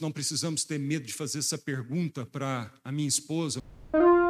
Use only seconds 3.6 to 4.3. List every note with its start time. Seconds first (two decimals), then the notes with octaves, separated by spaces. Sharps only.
3.94 D#4
4.00 F4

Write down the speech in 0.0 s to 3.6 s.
não precisamos ter medo de fazer essa pergunta para a minha esposa,